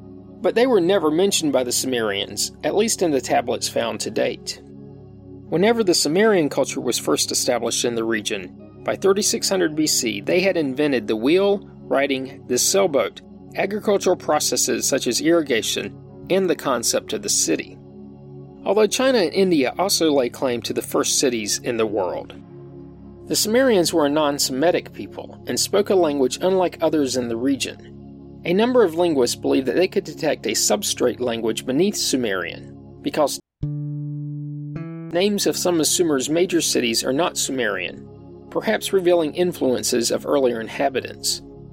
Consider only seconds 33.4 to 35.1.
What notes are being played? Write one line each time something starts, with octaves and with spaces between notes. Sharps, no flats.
D3
E3